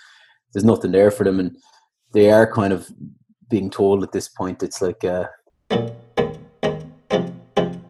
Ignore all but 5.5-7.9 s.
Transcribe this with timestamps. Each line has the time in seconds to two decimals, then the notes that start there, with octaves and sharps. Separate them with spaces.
5.71 A#2 F#3 A3
6.18 D#2 D#3 G#3 C4
6.63 D#2 D#3 G#3 C4
7.11 C3 F3 G#3 C4
7.57 C3 F3 G#3 C4